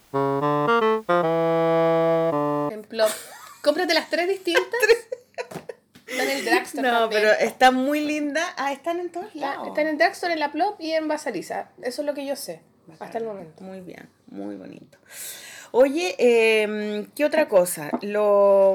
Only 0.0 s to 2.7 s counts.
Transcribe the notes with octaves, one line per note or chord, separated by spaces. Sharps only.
C#3
D3
A#3
A3
F3
E3
D3